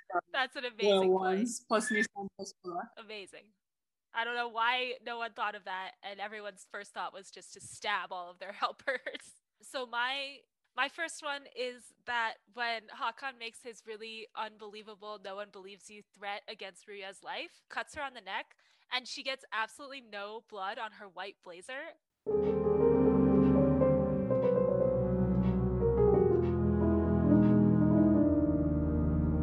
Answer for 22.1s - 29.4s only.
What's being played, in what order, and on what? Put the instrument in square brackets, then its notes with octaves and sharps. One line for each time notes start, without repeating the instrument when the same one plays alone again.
[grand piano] A4
[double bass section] D#2 D3 G3 C4 [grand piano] G#4
[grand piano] A4
G#4
A#4
A#4
A4
G#4
C#5
C5
[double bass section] C2 B2 F#3 [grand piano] C5
[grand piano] B4
C5
C#5
C5
A#4
G#4
G4
F#4
[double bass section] E2 B2 G#3 [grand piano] F4
[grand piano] E4
D4
D#4
D#4
E4
D#4
D4
[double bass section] F1 D#2 D#3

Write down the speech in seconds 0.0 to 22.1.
That's an amazing ones plus Nisan plus? Amazing. I don't know why no one thought of that, and everyone's first thought was just to stab all of their helpers. So my my first one is that when Hakan makes his really unbelievable "no one believes you" threat against Ruya's life, cuts her on the neck, and she gets absolutely no blood on her white blazer.